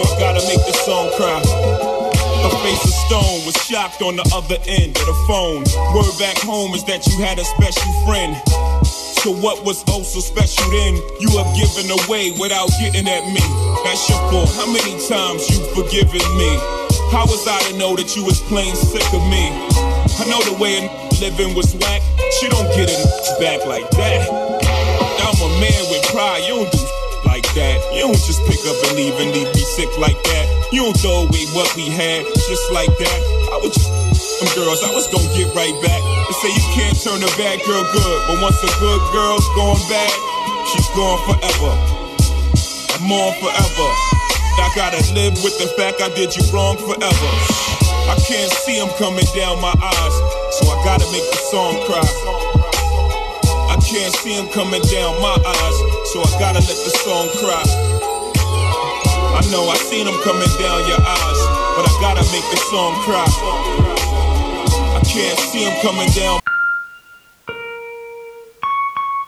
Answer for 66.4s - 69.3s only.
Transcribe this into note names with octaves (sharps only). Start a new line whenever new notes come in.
F6
A#4
C#6
C#6